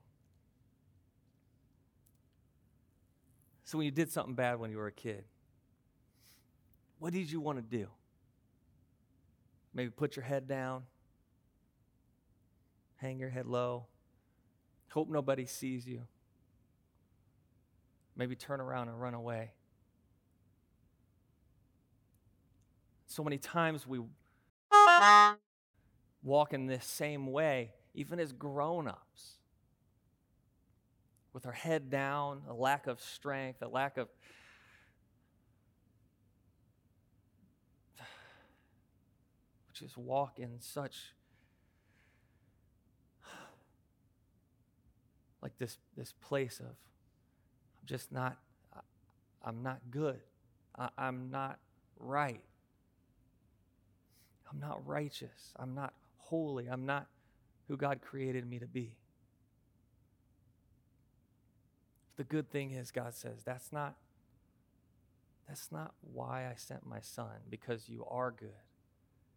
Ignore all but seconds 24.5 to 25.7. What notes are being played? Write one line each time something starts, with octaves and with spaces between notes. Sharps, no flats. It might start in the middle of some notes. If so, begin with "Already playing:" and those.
G#4
F4
G#3 G#4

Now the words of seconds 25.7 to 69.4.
walk in this same way, even as grown ups, with our head down, a lack of strength, a lack of. Just walk in such like this this place of I'm just not I'm not good. I, I'm not right. I'm not righteous. I'm not holy. I'm not who God created me to be. The good thing is God says that's not that's not why I sent my son because you are good.